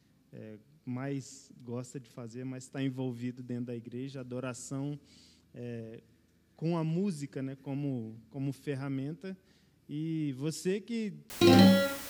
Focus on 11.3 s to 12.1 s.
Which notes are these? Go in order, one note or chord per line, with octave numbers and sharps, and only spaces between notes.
F4
C4
G3
C#4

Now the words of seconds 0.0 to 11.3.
é, mais gosta de fazer, mais está envolvido dentro da igreja, adoração é, com a música né, como, como ferramenta. E você que